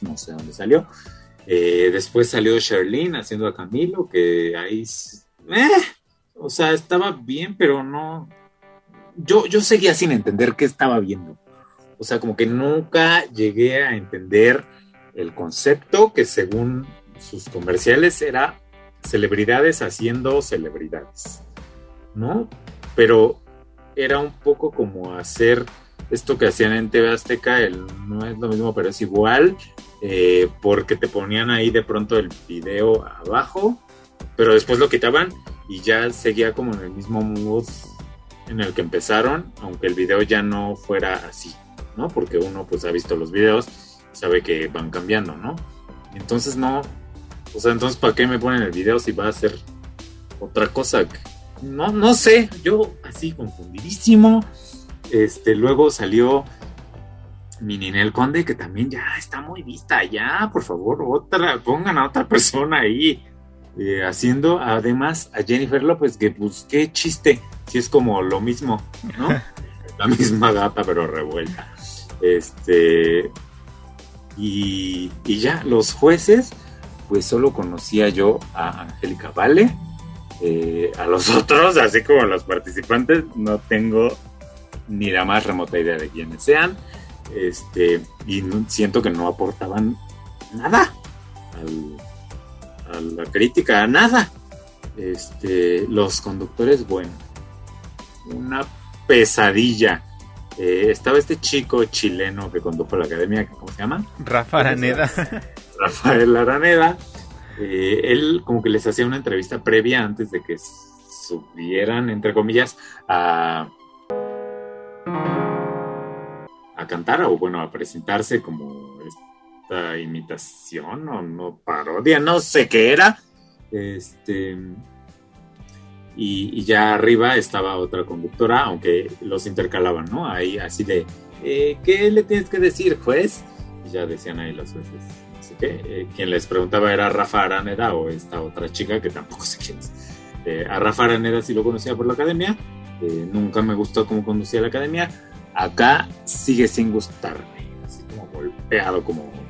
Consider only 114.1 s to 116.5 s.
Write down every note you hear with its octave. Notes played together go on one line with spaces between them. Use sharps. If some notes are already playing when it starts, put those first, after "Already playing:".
Already playing: G#3 B3
F3
D#3
C#3 F3
F3 G#3